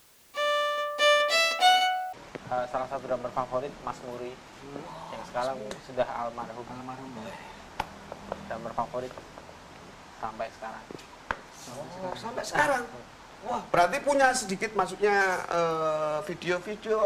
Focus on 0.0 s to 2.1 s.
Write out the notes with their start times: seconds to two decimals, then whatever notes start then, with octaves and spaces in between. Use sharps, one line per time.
0.35 D5
0.99 D5
1.30 E5
1.61 F#5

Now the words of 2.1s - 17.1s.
eh, salah satu drummer favorit Mas Muri. Yang sekarang sudah almarhum. Almarhum ya drummer favorit sampai sekarang. Oh, sampai sekarang. Wah, berarti punya sedikit maksudnya eh, video-video